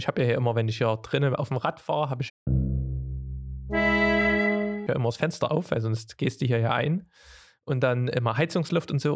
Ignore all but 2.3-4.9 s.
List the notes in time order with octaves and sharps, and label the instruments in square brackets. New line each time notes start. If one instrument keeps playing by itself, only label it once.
[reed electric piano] C2
[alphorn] G#3 [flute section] E4 E5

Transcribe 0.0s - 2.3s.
Ich habe ja hier immer, wenn ich hier drinnen auf dem Rad fahre, habe ich